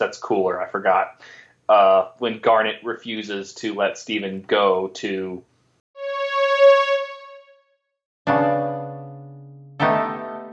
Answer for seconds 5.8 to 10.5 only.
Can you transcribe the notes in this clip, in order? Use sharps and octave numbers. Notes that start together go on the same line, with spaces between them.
C#5
C#3 B3 C#4 D4
A3 B3 D#4 G4 A4